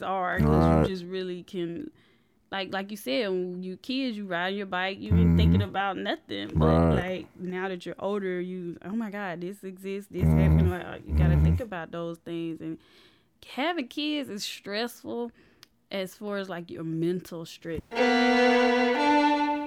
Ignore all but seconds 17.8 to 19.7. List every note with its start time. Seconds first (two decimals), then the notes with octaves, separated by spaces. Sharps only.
17.93 A#3 B3
18.97 D4